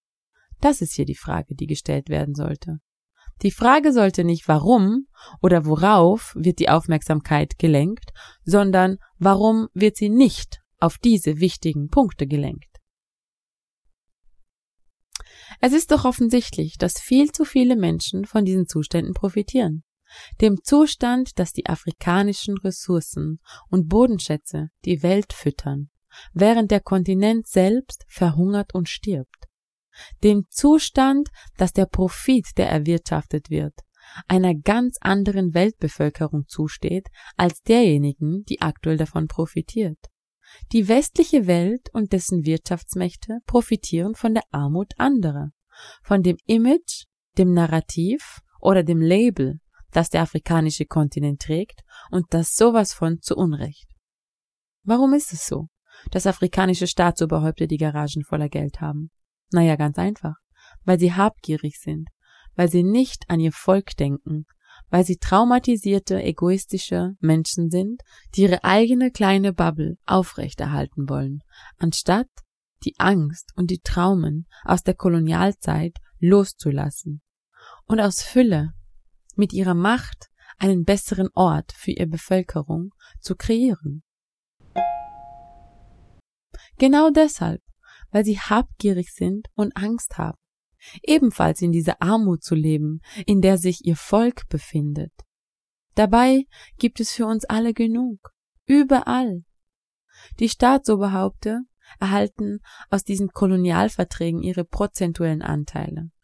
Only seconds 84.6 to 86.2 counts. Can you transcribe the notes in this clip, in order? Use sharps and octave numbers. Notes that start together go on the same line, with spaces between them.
F5 G#5